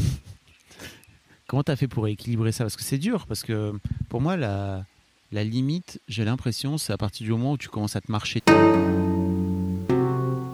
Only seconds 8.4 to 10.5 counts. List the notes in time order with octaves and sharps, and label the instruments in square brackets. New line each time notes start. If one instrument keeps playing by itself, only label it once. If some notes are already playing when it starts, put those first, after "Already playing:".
[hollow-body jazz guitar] G2 D3 [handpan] F3 A4 [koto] D#4 [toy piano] E4 C#5
[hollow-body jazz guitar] F#2
[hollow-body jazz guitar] C3 [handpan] F#4